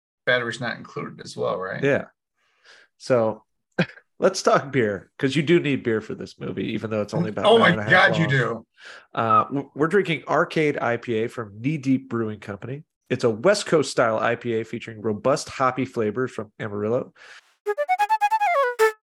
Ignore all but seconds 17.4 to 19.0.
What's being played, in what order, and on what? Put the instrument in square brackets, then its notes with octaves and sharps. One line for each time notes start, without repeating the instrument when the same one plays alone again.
[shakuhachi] G#4
D5
F#5
G#5
A5
G#5
A5
G#5
F5
C#5
B4
A4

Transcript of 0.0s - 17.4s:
batteries not included as well, right? yeah. So let's talk beer because you do need beer for this movie, even though it's only about. oh an my hour and a half God, you do. Uh, we're drinking Arcade IPA from Knee Deep Brewing Company. It's a West Coast style IPA featuring robust hoppy flavors from Amarillo.